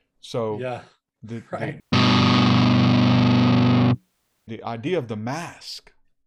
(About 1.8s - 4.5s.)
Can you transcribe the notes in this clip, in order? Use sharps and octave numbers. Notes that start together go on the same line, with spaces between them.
G2 B2